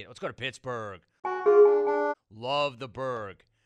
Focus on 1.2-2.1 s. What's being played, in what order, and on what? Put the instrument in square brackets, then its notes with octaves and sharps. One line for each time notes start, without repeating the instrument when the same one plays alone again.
[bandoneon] F#4 [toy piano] G#5
[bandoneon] F4 [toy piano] G#4
[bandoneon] D4 [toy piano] G#5
[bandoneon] D4 [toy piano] G#5